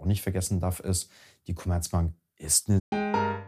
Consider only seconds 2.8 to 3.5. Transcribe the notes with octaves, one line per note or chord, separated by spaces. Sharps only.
G#3 G5
G2 A#4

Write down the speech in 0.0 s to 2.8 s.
auch nicht vergessen darf, ist, die Commerzbank ist eine